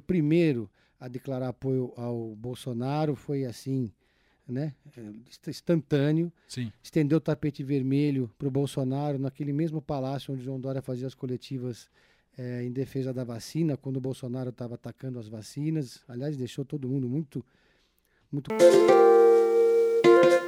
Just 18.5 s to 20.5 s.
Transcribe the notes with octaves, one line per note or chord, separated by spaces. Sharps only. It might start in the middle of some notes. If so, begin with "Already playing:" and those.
Already playing: A3
F4 C5
F4 G4
A4
G4 A#4 C5
F4 A#4
C5
F4
C5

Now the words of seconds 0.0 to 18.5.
primeiro a declarar apoio ao Bolsonaro, foi assim, né? Instantâneo. Sim. Estendeu o tapete vermelho para o Bolsonaro naquele mesmo palácio onde João Dória fazia as coletivas é, em defesa da vacina, quando o Bolsonaro estava atacando as vacinas. Aliás, deixou todo mundo muito muito